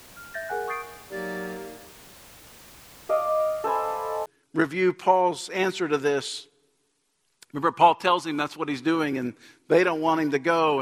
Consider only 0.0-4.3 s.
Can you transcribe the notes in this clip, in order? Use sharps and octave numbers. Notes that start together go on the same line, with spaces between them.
F6
E5 G6 A6 A#6
G#4 A#4 F#5 G#5 F#6
C#6 D#6 G6 A6 C7 D7
F#3 A#3 D#4 G4 D5
D5 D#5 F5
A4 C5 G#5 B5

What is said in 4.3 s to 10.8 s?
review Paul's answer to this. Remember, Paul tells him that's what he's doing, and they don't want him to go.